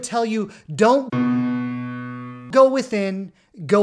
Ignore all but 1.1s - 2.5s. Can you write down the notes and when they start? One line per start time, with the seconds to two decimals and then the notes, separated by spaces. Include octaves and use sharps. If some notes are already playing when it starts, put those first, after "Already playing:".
1.12 B2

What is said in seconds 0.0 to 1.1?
tell you don't